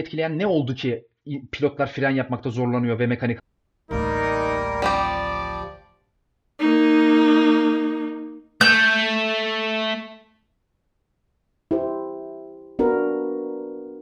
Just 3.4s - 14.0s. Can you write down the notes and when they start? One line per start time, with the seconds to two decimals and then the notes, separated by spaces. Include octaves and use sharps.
3.91 A1 D2 G3 A#3 D#4 A#4
4.82 F3 G3 C4 G4 D5
6.60 A#3 D#4
8.61 A3 G6
11.71 E4 G4 C5
12.79 B3 D4 F#4 A#4 B4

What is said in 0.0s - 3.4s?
etkileyen ne oldu ki pilotlar fren yapmakta zorlanıyor ve mekanik